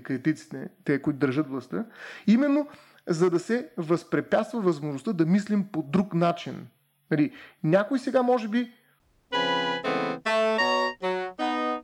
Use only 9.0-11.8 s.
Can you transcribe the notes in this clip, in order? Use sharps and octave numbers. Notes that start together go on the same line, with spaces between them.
C#3 F3 C4 B4 G#5 B5
C#3 E3 G#3 A3 B3 C4
A3
B2 C#5 A#5
F#3
B3 D#4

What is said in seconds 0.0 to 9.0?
критиците, те, които държат властта, именно за да се възпрепятства възможността да мислим по друг начин. Нали, някой сега може би